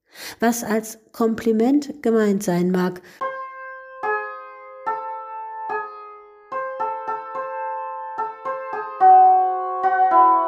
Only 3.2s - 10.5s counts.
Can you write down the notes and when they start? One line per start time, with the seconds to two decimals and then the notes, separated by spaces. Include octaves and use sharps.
3.21 C5
4.03 G#4
4.86 A4
5.69 G#4
6.52 C5
6.80 A4
7.08 A4
7.35 C5
8.18 A4
8.45 C5
8.73 G#4
9.00 F#4
9.83 F#4
10.11 E4